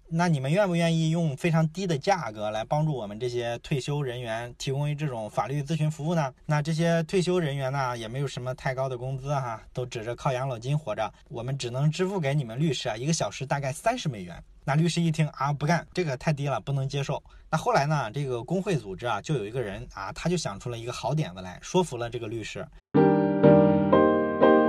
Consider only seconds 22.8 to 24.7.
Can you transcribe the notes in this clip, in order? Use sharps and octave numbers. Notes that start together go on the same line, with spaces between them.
D#3 G3 D4 G4 A#4
D#3 G3 D4 G4 A#4
A#3 D#4 G4 C5
A#3 D#4 G4 C5